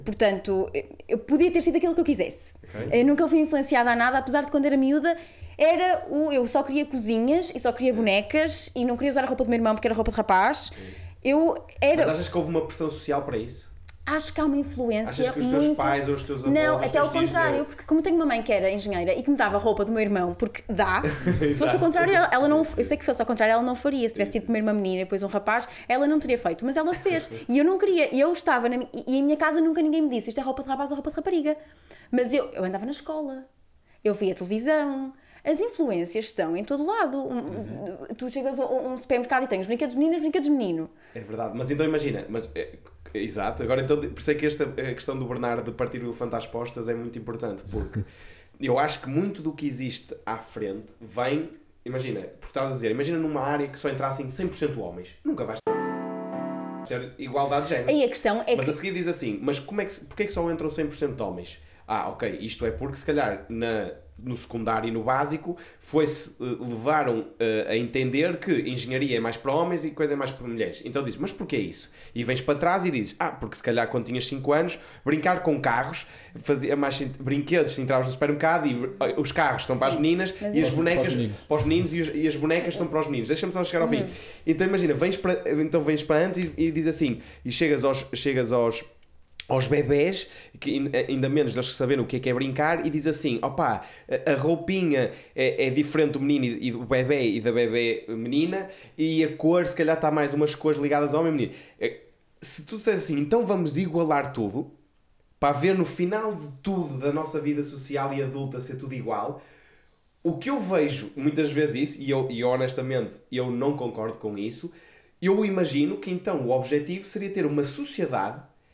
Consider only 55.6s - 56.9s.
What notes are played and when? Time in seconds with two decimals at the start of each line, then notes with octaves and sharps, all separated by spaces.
55.67 D3 F#3 A3 C4 E4 A4
56.32 D3 F#3 A3 C4 E4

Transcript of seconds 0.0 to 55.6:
portanto, eu podia ter sido aquilo que eu quisesse. Ok. Eu nunca fui influenciada a nada, apesar de quando era miúda. Era o. Eu só queria cozinhas e só queria bonecas e não queria usar a roupa do meu irmão porque era roupa de rapaz. Eu era. Mas achas que houve uma pressão social para isso? Acho que há uma influência Achas que os teus muito... pais ou os teus avós, Não, até ao contrário, porque como tenho uma mãe que era engenheira e que me dava roupa do meu irmão, porque dá, se fosse ao contrário, ela, ela não, eu sei que fosse ao contrário, ela não faria. Se tivesse tido primeiro uma menina e depois um rapaz, ela não teria feito, mas ela fez. E eu não queria, e eu estava, na, e em minha casa nunca ninguém me disse isto é roupa de rapaz ou roupa de rapariga. Mas eu, eu andava na escola, eu via televisão. As influências estão em todo lado. Um- Tu chegas a um supermercado e tens brinquedos meninas, brinquedos menino. É verdade, mas então imagina, mas, é, exato, agora então, por isso é que esta a questão do Bernardo de partir o elefante às postas é muito importante, porque eu acho que muito do que existe à frente vem, imagina, porque estás a dizer, imagina numa área que só entrassem 100% homens, nunca vais